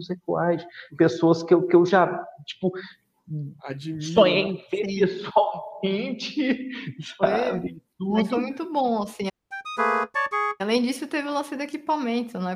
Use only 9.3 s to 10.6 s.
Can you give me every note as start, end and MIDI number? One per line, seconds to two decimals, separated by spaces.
9.51 9.60 79
9.65 9.76 87
9.78 10.03 57
9.78 10.03 58
9.78 10.03 68
9.78 10.03 71
10.15 10.26 73
10.15 10.26 74
10.15 10.26 81
10.15 10.26 85
10.32 10.51 68
10.32 10.51 85